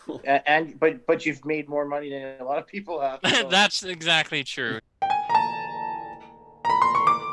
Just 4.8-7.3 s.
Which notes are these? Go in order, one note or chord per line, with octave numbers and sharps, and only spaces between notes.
G5
G#5
A#5
A5
A#5
B5
C6
C#6
D6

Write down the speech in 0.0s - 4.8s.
And, and but but you've made more money than a lot of people have. so- That's exactly true.